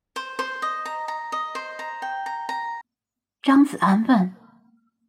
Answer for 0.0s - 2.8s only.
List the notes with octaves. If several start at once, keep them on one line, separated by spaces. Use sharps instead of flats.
C5
C5
D#5
A#5
A#5
D#5
C5
A#5
G5
A#5
A#5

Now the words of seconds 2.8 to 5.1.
张子安问。